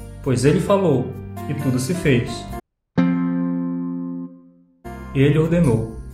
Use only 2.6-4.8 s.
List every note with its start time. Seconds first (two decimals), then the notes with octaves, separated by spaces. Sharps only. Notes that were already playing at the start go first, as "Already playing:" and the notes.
2.98 F3 C4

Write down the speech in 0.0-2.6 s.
Pois ele falou, e tudo se fez.